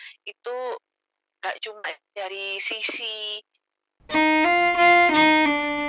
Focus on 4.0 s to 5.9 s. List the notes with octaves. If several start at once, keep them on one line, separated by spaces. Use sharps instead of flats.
D#4
F4
F4
D#4
D4